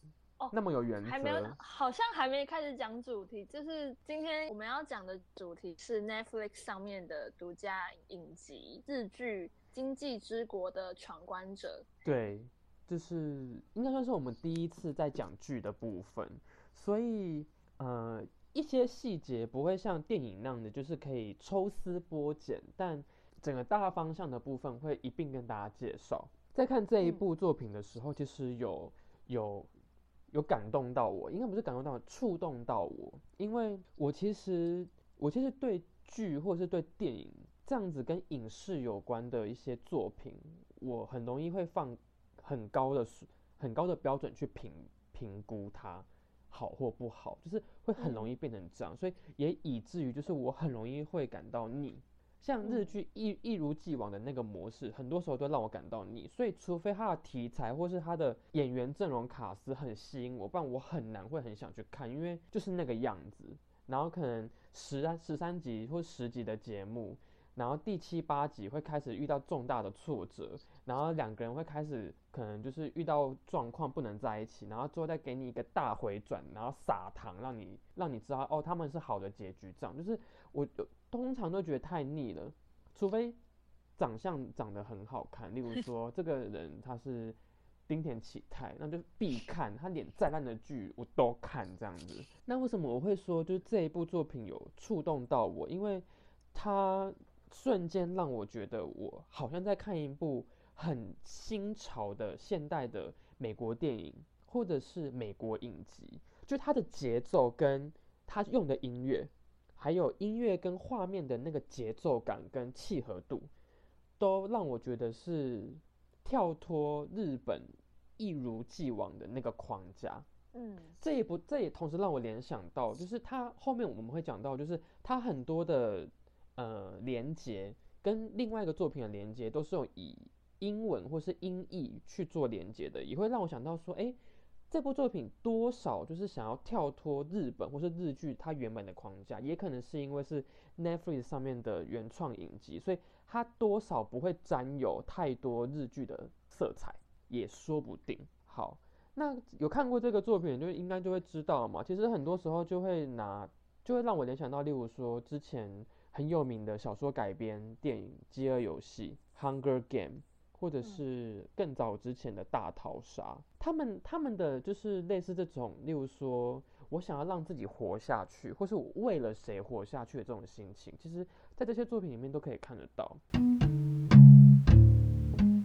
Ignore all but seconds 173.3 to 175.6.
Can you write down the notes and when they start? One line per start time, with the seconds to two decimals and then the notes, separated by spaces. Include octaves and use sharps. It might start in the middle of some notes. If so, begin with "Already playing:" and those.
173.34 B3
173.61 D3 D#4
174.11 C#3 G#3
174.67 D2 A2
175.39 G#3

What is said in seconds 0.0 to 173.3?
哦那么有原则。还没有，好像还没开始讲主题。就是今天我们要讲的主题是 Netflix 上面的独家影集日剧《经济之国的闯关者对，就是应该算是我们第一次在讲剧的部分，所以呃一些细节不会像电影那样的，就是可以抽丝剥茧，但整个大方向的部分会一并跟大家介绍。在看这一嗯部作品的时候，其实有有有感动到我，应该不是感动到我，触动到我，因为我其实我其实对剧或者是对电影这样子跟影视有关的一些作品，我很容易会放很高的很高的标准去评评估它好或不好，就是会很容易变成这样，所以也以至于就是我很容易会感到腻。像日剧一一如既往的那个模式，很多时候都让我感到腻。所以，除非它的题材或是它的演员阵容卡司很吸引我，不然我很难会很想去看，因为就是那个样子。然后可能十啊十三集或十集的节目，然后第七八集会开始遇到重大的挫折，然后两个人会开始可能就是遇到状况不能在一起，然后最后再给你一个大回转，然后撒糖让你让你知道哦他们是好的结局，这样就是我有通常都觉得太腻了，除非长相长得很好看，例如说这个人他是丁田启泰， 那就必看，他演再烂的剧我都看这样子。那为什么我会说就是这一部作品有触动到我？因为他瞬间让我觉得我好像在看一部很新潮的现代的美国电影，或者是美国影集，就他的节奏跟他用的音乐，还有音乐跟画面的那个节奏感跟契合度，都让我觉得是跳脱日本一如既往的那个框架。嗯，这也不，这也同时让我联想到，就是它后面我们会讲到，就是它很多的呃连接跟另外一个作品的连接，都是用以英文或是音译去做连接的，也会让我想到说，哎，这部作品多少就是想要跳脱日本或是日剧它原本的框架，也可能是因为是 Netflix 上面的原创影集，所以它多少不会沾有太多日剧的色彩，也说不定。好。那有看过这个作品，就应该就会知道嘛。其实很多时候就会拿，就会让我联想到，例如说之前很有名的小说改编电影《饥饿游戏》（Hunger Game），或者是更早之前的大逃杀。他们他们的就是类似这种，例如说我想要让自己活下去，或是我为了谁活下去的这种心情，其实在这些作品里面都可以看得到。